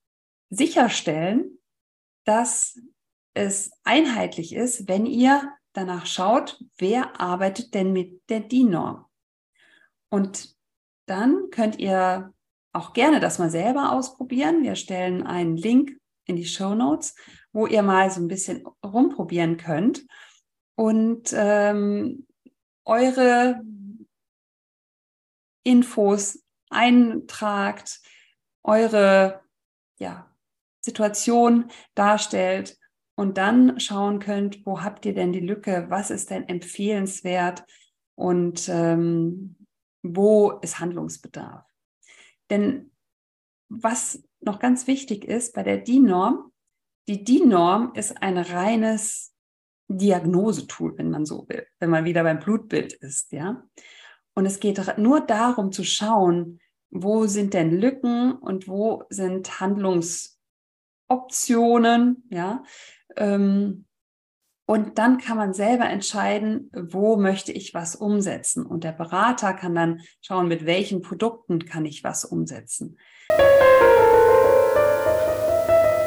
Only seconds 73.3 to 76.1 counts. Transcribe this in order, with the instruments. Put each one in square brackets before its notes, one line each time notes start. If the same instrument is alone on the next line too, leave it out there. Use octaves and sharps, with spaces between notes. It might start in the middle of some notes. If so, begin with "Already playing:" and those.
Already playing: [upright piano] D#5 E5
C#5
C5
A#4
A4
B4
C5
C#5
D5
D#5
D#5
E5
E5
D#5